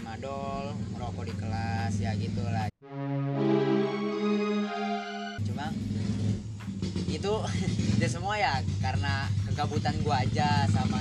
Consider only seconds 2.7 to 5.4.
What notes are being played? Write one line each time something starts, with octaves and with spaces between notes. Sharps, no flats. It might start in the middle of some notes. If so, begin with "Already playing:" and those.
C#3
G#3 E4 G4 G#4
C#6
G#3 G#4 D#6
F5 G5
F#6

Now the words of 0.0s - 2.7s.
madol merokok di kelas ya gitulah.